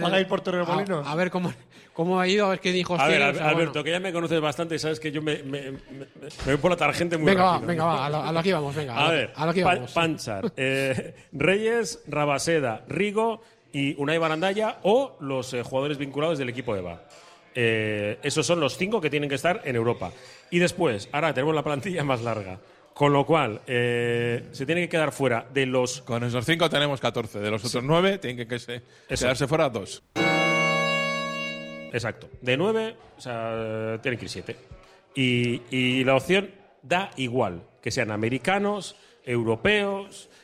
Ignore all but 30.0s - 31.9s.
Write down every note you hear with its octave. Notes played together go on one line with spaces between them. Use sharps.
D#3 E3 A#3 C#5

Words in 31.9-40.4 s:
Exacto. De nueve, o sea, tienen que ir siete. Y, y la opción da igual, que sean americanos, europeos,